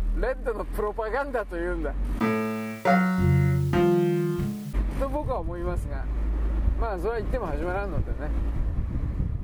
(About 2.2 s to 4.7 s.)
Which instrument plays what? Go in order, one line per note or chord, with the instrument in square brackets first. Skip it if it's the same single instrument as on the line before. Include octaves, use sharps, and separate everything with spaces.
[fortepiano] A2
F#3 F5
[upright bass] F2 C#3
[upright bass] D#3 G3 [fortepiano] F3
[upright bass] D3 G#3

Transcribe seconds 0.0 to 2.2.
レッドのプロパガンダというんだ